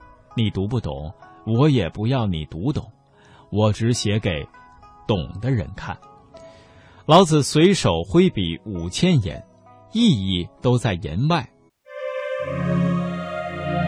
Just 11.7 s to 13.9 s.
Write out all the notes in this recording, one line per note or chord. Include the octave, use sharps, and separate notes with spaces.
C5 D5
F2 C#3 F3 C#5 D#5
D#5 F5
F2 D3 F3 D#5 F5